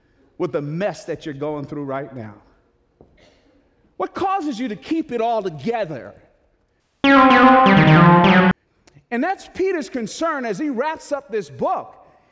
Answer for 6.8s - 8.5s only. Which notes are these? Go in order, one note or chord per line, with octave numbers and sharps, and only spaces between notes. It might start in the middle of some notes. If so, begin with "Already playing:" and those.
C#4
C4
B3
C4
G3
D#3
D#3
F3
G3
F#3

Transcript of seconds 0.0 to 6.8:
with the mess that you're going through right now? What causes you to keep it all together?